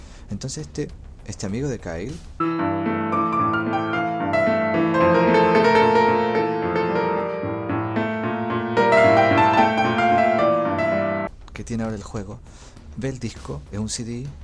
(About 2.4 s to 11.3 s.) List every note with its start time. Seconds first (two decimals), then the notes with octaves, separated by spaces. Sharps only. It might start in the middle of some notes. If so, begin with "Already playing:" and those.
Already playing: E3 E6
2.59 G2
2.86 A3
3.12 E3 D6
3.33 D6
3.40 A2
3.53 F6
3.66 A3
3.73 G5
3.93 E3 F5
4.20 G2
4.33 E5
4.47 A3
4.74 E3
4.94 C5
5.01 F2
5.14 A#4
5.27 A3
5.34 A4
5.55 A3 A4
5.64 A#4
5.75 A4
5.81 A#2
5.95 A#4
6.08 A#2
6.35 E3 A4
6.62 F2
6.76 A4
6.89 G3
6.95 A#4
7.16 G3
7.43 A2
7.69 A2
7.96 A3
8.23 A#2
8.50 A#2
8.77 G3 A#4
8.92 E5
8.97 F5
9.04 A2
9.17 G5
9.31 A2
9.38 A5
9.53 A5
9.57 A3 G5
9.78 G5
9.84 A#2
9.98 F5
10.12 A#2
10.18 E5
10.38 E3 D5
10.65 G2
10.78 E5
10.92 G3